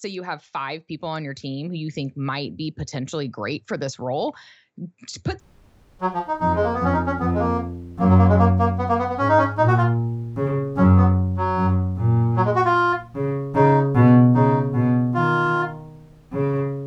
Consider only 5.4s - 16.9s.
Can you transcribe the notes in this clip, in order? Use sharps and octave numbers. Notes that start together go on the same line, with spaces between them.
F#3
F3
D#4
F2 D#4
G#3
A#3
B3
F2 C#4
D#4
C#4
F2 B3
G#3
A#3
F#2 A#3
F#3
A#3
G#3
A#3
A#3
B3
A#3
B3
B3
G#2 C#4
D#4
C#4
A#2 D#4
F#4
F4
C#3
F#2 C#4
B3
F#3
F#2
A#2
F#3
G#3
F#4
F4
C#3
C#3 D#4
B2
C#3 D#4
B2
D#3 F4
C#3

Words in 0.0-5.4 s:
say you have five people on your team who you think might be potentially great for this role, put